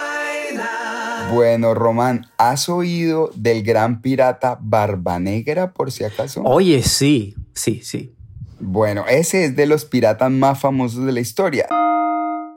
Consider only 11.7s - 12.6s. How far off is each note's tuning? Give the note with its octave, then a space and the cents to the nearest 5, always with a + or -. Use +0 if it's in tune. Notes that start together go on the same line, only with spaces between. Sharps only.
D#4 +0 F5 +0 D#6 +0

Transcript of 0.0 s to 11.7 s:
Bueno, Román, ¿has oído del gran pirata Barba Negra por si acaso? Oye, sí, sí, sí. Bueno, ese es de los piratas más famosos de la historia.